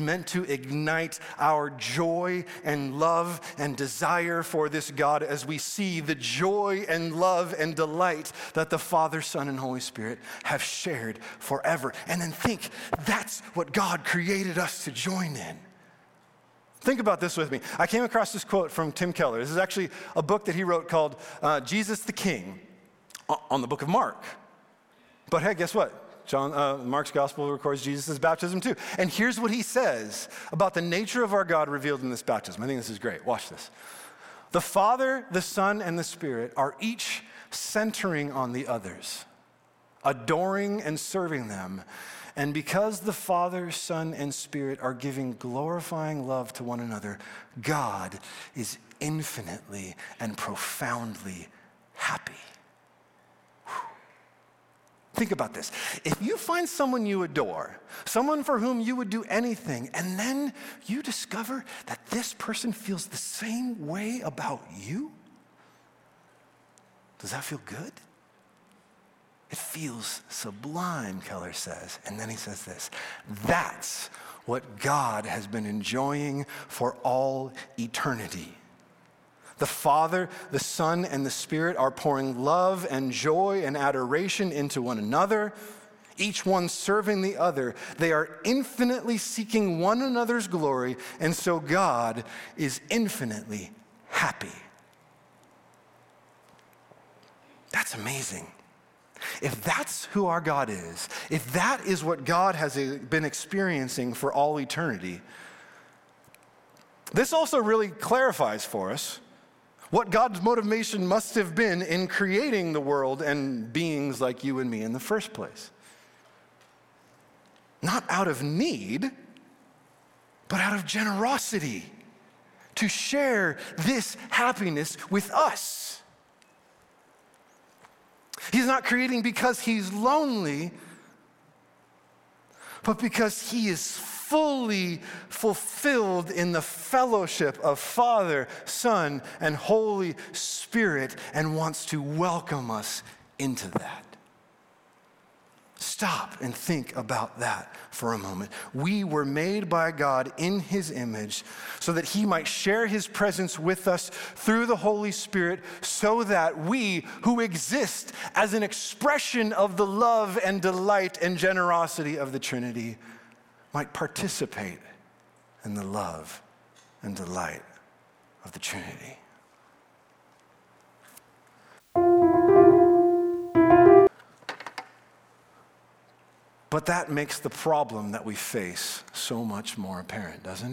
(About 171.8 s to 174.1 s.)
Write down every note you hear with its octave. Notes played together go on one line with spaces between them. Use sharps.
F4
E4
F4
G4
F4
E4
F4
E4
F4
G4